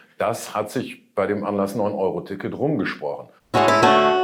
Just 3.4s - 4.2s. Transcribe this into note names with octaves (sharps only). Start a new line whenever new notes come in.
A2 G#3 C#4 E4 F#4
E4
D3 A3 C#4 F#4